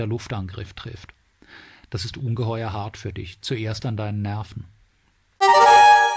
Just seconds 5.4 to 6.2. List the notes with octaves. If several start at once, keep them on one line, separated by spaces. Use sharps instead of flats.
G4
A#5
D5
A#4
G#5